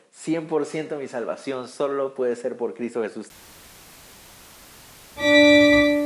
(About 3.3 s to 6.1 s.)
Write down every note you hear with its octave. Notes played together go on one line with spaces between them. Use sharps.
D4 D6 B6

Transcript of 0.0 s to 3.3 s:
100% mi salvación solo puede ser por Cristo Jesús.